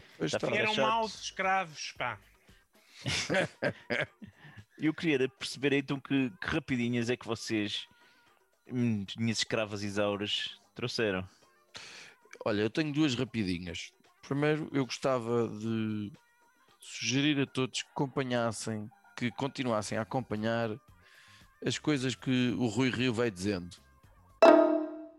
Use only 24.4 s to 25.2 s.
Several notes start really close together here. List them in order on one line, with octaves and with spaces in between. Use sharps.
E5 F4 D#4